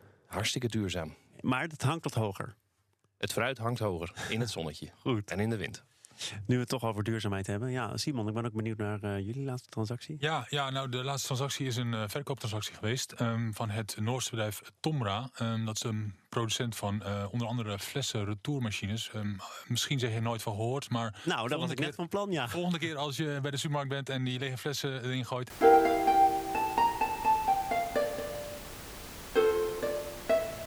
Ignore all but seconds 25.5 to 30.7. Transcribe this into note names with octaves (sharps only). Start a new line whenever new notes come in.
E4 G4 A#4 F5
G5
F5
G5
A5
A#5
A5
A5
G5
F5
D5
D5
F4 A4 C5
D5
E5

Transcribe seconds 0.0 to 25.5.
Hartstikke duurzaam. Maar het hangt wat hoger. Het fruit hangt hoger in het zonnetje Goed. en in de wind. Nu we het toch over duurzaamheid hebben. Ja, Simon, ik ben ook benieuwd naar uh, jullie laatste transactie. Ja, ja, nou de laatste transactie is een uh, verkooptransactie geweest um, van het Noorse bedrijf Tomra. Um, dat is een producent van uh, onder andere flessen retourmachines. Um, misschien zeg je nooit van gehoord, maar... Nou, dat was ik keer, net van plan, ja. Volgende keer als je bij de supermarkt bent en die lege flessen erin gooit...